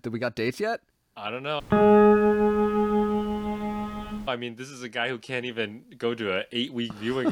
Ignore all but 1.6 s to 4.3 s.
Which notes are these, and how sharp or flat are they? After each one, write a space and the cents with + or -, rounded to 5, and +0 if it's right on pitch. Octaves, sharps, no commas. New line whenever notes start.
G#3 +15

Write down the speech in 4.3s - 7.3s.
I mean, this is a guy who can't even go to an eight week viewing